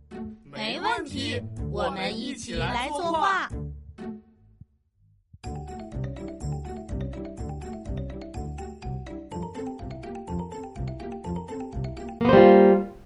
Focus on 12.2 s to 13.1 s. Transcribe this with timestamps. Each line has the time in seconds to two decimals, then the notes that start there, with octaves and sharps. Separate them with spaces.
12.21 A#3
12.25 B3
12.29 C5
12.33 G3
12.37 F4